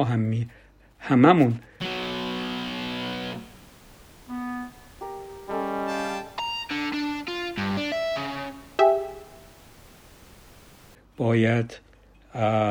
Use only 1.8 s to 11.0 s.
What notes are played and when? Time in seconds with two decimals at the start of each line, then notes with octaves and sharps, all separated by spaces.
1.82 B2 F#3
4.29 B3
5.01 G4 A#4
5.49 G3 G#3 C#4 A4 G#5
5.88 F5 G5 A5
6.39 A#5
6.71 D3
6.93 D4
7.28 F4
7.58 G2
7.77 D4
7.92 E5
8.16 C#3
8.79 G4 G#4 E5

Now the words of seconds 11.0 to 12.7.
باید